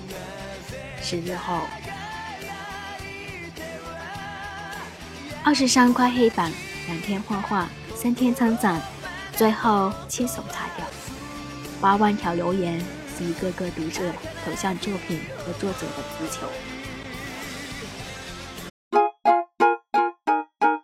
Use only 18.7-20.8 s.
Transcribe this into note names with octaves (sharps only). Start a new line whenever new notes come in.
F4 G#4 F5 G#5
F4 G#4 F5 G#5
F4 A#4 G#5
F4 A#4 G#5
D#4 A#4 G#5
D#4 A#4 G#5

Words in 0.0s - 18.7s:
十日后，二十三块黑板，两天画画，三天参展。最后亲手擦掉，八万条留言是一个个读者投向作品和作者的足球，